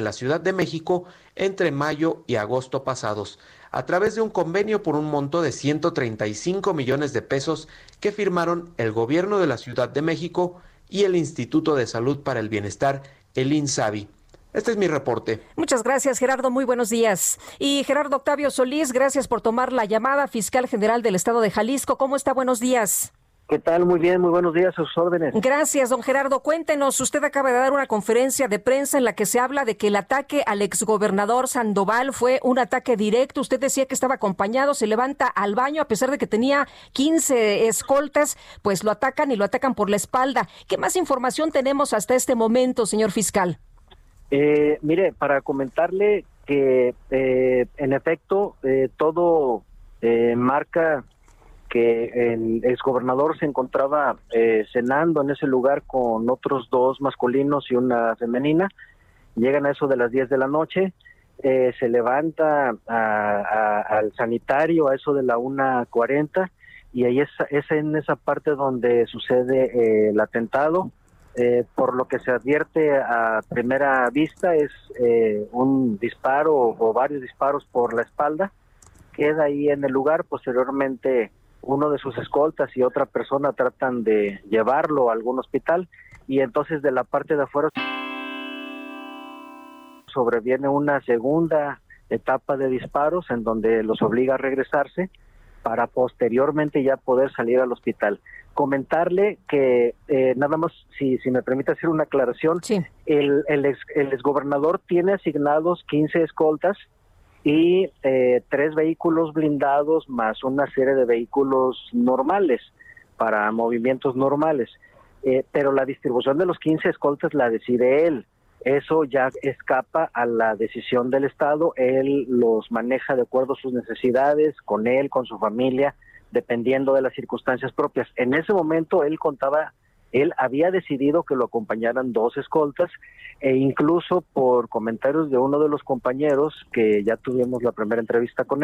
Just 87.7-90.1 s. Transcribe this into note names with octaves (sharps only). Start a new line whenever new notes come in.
C4 D4 E4 G4 C5